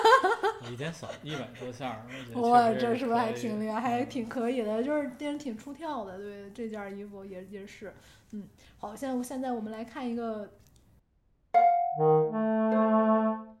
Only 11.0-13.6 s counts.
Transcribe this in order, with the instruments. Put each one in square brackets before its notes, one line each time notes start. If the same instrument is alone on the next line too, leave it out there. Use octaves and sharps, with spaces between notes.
[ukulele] F5 F#5
[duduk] D#3
A3
[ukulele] C5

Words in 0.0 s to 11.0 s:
一天扫一百多下哇，这是不是还挺厉害，还挺可以的，就是真是挺出挑的。对，这件衣服也也是，嗯，好，现在现在我们来看一个